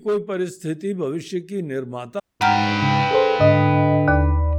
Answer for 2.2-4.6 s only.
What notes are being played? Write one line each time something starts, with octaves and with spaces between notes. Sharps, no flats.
G#2 B4 F#5 G5 A#5 F6
C#3
G#4 A4 C5
G#2 D3 D#5
D#2 D5